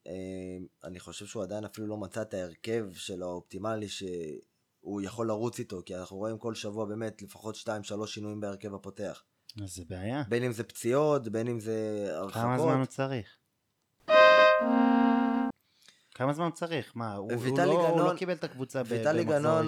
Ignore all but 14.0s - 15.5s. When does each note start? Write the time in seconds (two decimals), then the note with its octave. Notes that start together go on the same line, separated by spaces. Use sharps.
14.10 C5 D#5
14.63 A#3 C4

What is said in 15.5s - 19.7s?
כמה זמן הוא צריך? מה, הוא, הוא, ויטלי לא, הוא גנון- לא קיבל את הקבוצה ב- ויטלי במחזור גנון.